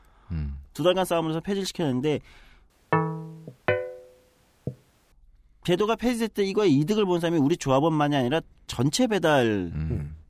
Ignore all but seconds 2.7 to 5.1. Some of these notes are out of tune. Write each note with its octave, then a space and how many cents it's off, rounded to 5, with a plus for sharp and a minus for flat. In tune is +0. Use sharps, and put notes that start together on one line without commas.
E3 -45 A4 -5
F#4 +0 B4 +35 D5 +15